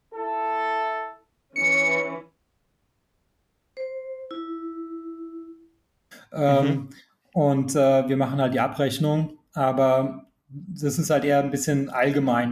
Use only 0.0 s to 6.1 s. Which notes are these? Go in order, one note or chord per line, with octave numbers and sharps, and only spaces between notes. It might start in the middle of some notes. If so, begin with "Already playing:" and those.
E4 A4
E3 C#4 C#7
C5
E4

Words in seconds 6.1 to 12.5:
ähm, Mhm. Und äh, wir machen halt die Abrechnung, aber das ist halt eher ein bisschen allgemein,